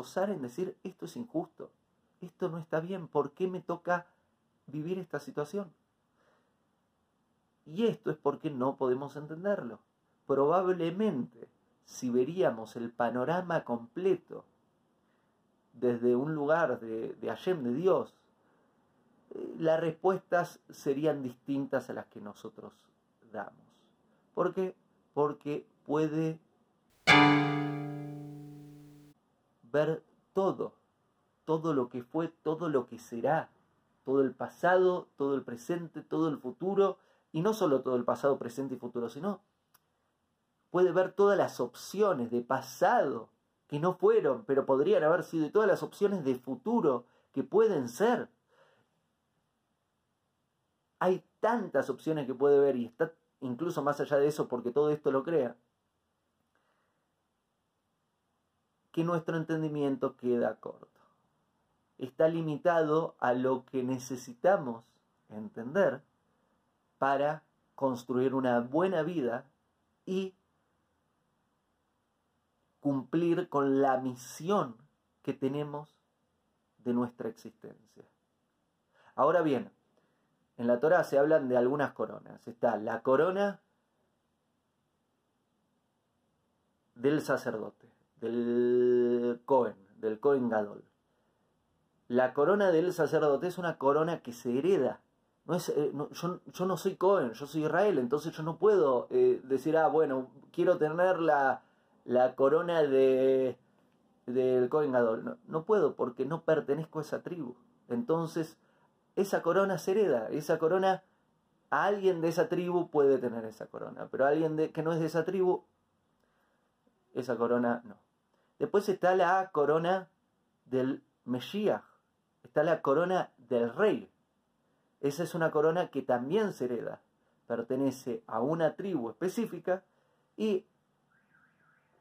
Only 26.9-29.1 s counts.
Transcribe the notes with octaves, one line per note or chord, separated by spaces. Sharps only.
D3 G3 G#4 D5 F5 F#5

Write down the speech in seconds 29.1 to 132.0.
ver todo, todo lo que fue, todo lo que será, todo el pasado, todo el presente, todo el futuro, y no solo todo el pasado, presente y futuro, sino puede ver todas las opciones de pasado, que no fueron, pero podrían haber sido, y todas las opciones de futuro que pueden ser. Hay tantas opciones que puede ver y está incluso más allá de eso porque todo esto lo crea, que nuestro entendimiento queda corto. Está limitado a lo que necesitamos entender para construir una buena vida y cumplir con la misión que tenemos de nuestra existencia. Ahora bien, en la Torah se hablan de algunas coronas. Está la corona del sacerdote, del Cohen, del Cohen Gadol. La corona del sacerdote es una corona que se hereda. No es, eh, yo, no soy Cohen, yo soy Israel, entonces yo no puedo eh, decir, ah, bueno, quiero tener la, la corona de del Cohen Gadol. No, puedo porque no pertenezco a esa tribu. Entonces, esa corona se hereda, esa corona, a alguien de esa tribu puede tener esa corona, pero alguien de, que no es de esa tribu, esa corona no. Después está la corona del Mesías, está la corona del rey. Esa es una corona que también se hereda, pertenece a una tribu específica y